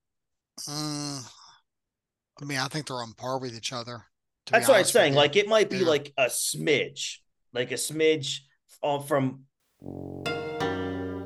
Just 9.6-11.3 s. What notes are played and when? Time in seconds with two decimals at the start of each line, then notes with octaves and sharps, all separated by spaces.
9.82 F#1
10.26 D#3 F5
10.60 F#2 G3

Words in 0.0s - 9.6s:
Mm, I mean, I think they're on par with each other. That's what I'm saying. Like it might be Yeah. like a smidge, like a smidge uh, from